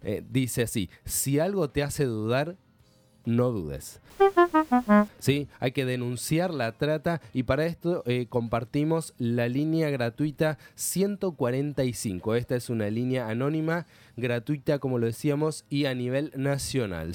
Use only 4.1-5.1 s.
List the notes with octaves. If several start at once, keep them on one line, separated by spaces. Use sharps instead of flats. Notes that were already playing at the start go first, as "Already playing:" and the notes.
G4
F4
D#4
B3
G#3